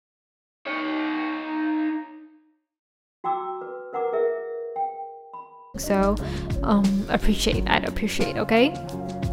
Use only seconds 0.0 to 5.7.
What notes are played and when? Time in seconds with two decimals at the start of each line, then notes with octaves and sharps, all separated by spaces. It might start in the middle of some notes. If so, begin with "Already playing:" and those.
0.66 D#4 C#5
3.24 F#4 G5 A#5 D6 E6
3.61 B4
3.93 A#4 B4 F#5 A#5 D6
4.12 G#4 A#4 E5
4.76 G5
5.34 B5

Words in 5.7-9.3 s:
So, um, appreciate, I appreciate, OK?